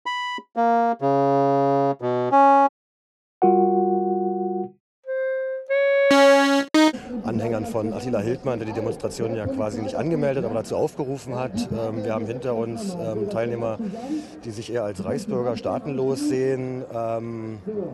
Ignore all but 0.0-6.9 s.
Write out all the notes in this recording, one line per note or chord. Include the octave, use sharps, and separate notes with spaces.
B5
A#3
C#3
B2
C#4
G3 F4 F#4 A#4 F#5
C5
C#5
C#4
D#4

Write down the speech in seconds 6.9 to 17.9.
Anhängern von Attila Hildmann, der die Demonstration ja quasi nicht angemeldet, aber dazu aufgerufen hat. Ähm, wir haben hinter uns ähm, Teilnehmer, die sich eher als Reichsbürger staatenlos sehen, ähm,